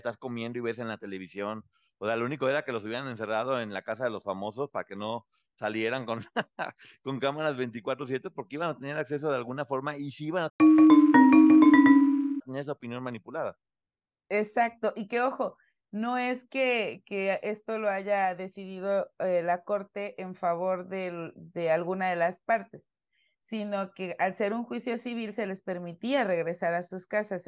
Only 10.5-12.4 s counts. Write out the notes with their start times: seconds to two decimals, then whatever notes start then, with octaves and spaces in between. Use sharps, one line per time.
10.60 D#4
10.78 D#4
10.90 D4
11.14 C4
11.33 D#4
11.50 D#4
11.62 D4
11.74 C#4
11.86 C#4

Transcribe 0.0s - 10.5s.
Estás comiendo y ves en la televisión. O sea, lo único era que los hubieran encerrado en la casa de los famosos para que no salieran con, con cámaras 24/7 porque iban a tener acceso de alguna forma y sí iban a